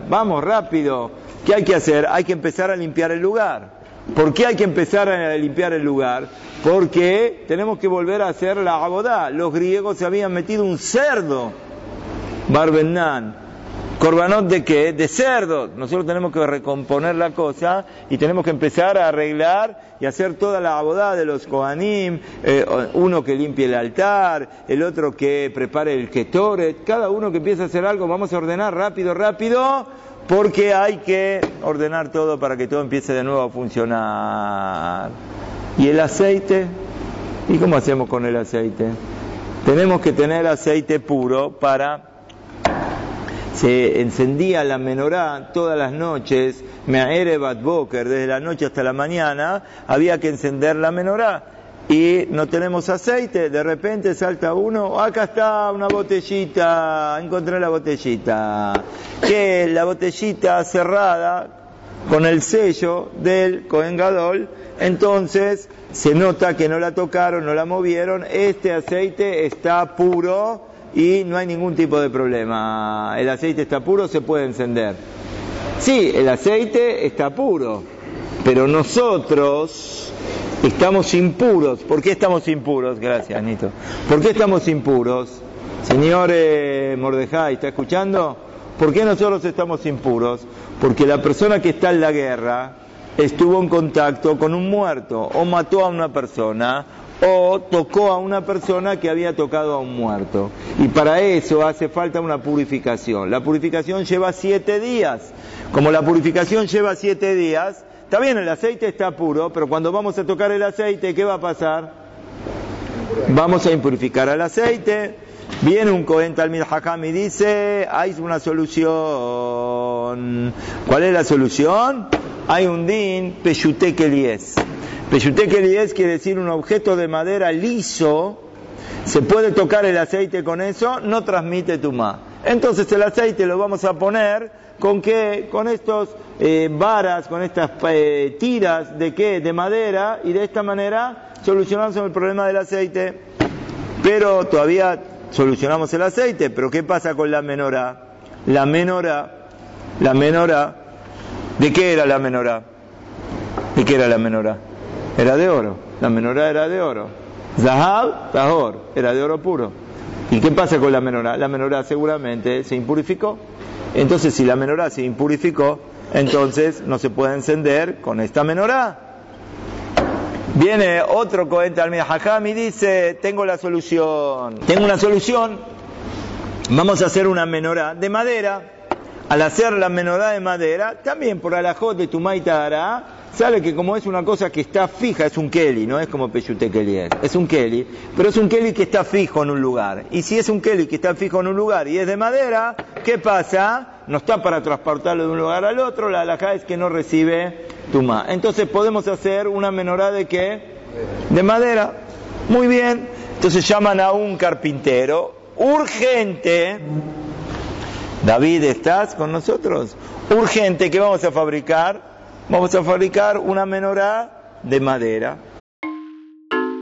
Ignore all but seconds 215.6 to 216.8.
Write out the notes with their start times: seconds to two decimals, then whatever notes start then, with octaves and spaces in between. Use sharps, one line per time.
215.83 D#4
216.51 C4 D#4 F#4 A4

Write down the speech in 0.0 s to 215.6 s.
Vamos, rápido. ¿Qué hay que hacer? Hay que empezar a limpiar el lugar. ¿Por qué hay que empezar a limpiar el lugar? Porque tenemos que volver a hacer la abodá. Los griegos se habían metido un cerdo. Barbenán Corbanot de qué? De cerdo. Nosotros tenemos que recomponer la cosa y tenemos que empezar a arreglar y hacer toda la abodá de los Kohanim, eh, uno que limpie el altar, el otro que prepare el ketoret, cada uno que empiece a hacer algo, vamos a ordenar rápido, rápido, porque hay que ordenar todo para que todo empiece de nuevo a funcionar. ¿Y el aceite? ¿Y cómo hacemos con el aceite? Tenemos que tener aceite puro para se encendía la menorá todas las noches, Me'erebat Boker, desde la noche hasta la mañana, había que encender la menorá. Y no tenemos aceite, de repente salta uno, acá está una botellita, encontré la botellita, que la botellita cerrada con el sello del Cohen Gadol, entonces se nota que no la tocaron, no la movieron, este aceite está puro, y no hay ningún tipo de problema. El aceite está puro, se puede encender. Sí, el aceite está puro, pero nosotros estamos impuros. ¿Por qué estamos impuros? Gracias, Nito. ¿Por qué estamos impuros? Señor eh, Mordejai, ¿está escuchando? ¿Por qué nosotros estamos impuros? Porque la persona que está en la guerra estuvo en contacto con un muerto o mató a una persona o tocó a una persona que había tocado a un muerto. Y para eso hace falta una purificación. La purificación lleva siete días. Como la purificación lleva siete días, está bien, el aceite está puro, pero cuando vamos a tocar el aceite, ¿qué va a pasar? Vamos a impurificar el aceite. Viene un Cohen Talmid Hakam y dice, hay una solución. ¿Cuál es la solución? Hay un din, Peshute Kelies. Peshute Kelies quiere decir un objeto de madera liso, se puede tocar el aceite con eso, no transmite tumá. Entonces el aceite lo vamos a poner con qué? Con estos eh, varas, con estas eh, tiras de qué? De madera y de esta manera solucionamos el problema del aceite. Pero todavía solucionamos el aceite, pero ¿qué pasa con la menora? La menora, la menora, ¿de qué era la menora? ¿De qué era la menora? Era de oro, la menora era de oro. Zahab, Tahor, era de oro puro. ¿Y qué pasa con la menorá? La menorá seguramente se impurificó. Entonces, si la menorá se impurificó, entonces no se puede encender con esta menorá. Viene otro Cohen Talmid Hakam y dice, tengo la solución, tengo una solución, vamos a hacer una menorá de madera, al hacer la menorá de madera, también por alajot de tu maitara, sabe que como es una cosa que está fija, es un keli, no es como peyute keli es, es un keli, pero es un keli que está fijo en un lugar. Y si es un keli que está fijo en un lugar y es de madera, ¿qué pasa? No está para transportarlo de un lugar al otro, la alajá es que no recibe tuma. Entonces podemos hacer una menorá de qué? De madera. Muy bien. Entonces llaman a un carpintero urgente. David, ¿estás con nosotros? Urgente, ¿qué vamos a fabricar? Vamos a fabricar una menorá de madera.